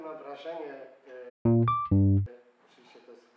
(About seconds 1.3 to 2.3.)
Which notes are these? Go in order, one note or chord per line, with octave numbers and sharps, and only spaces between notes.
A#2
D6
G2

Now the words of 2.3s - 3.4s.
oczywiście to jest